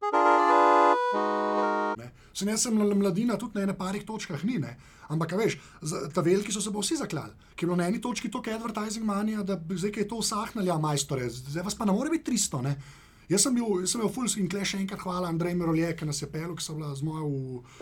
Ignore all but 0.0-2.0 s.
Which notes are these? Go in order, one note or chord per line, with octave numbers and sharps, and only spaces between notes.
G#4
D4 F4 G#4 A#4
A#4
D5
B4
G#3 D#4 F#4
B4
A#4